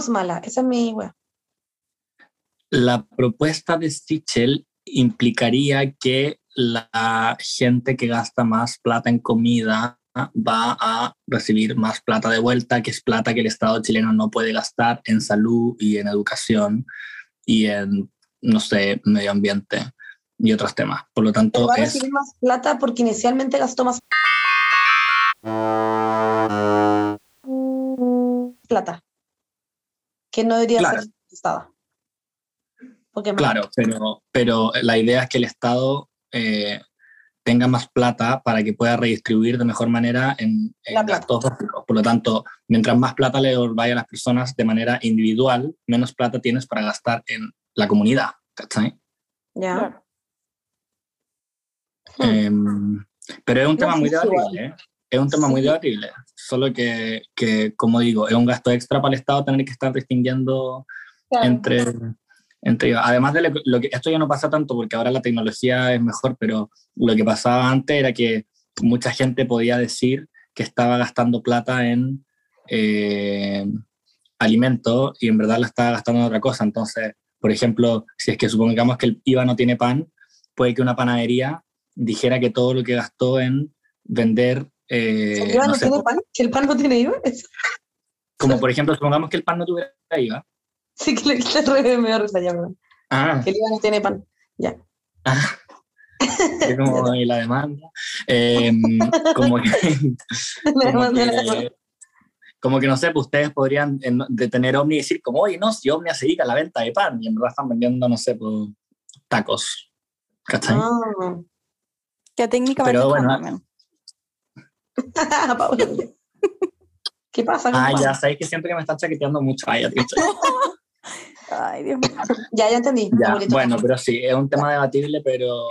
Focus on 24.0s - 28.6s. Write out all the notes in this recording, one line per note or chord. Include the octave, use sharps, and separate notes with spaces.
D#6 G6 A6 A#6 C7
D6 F#6 C7 C#7 E7 G7
C#6 D#7
C#6 D#6 F#6 G#6 A#6 E7
D#6 E6 G6 A6 D7
F6 F#6 D7
A2
G#2
C4
B3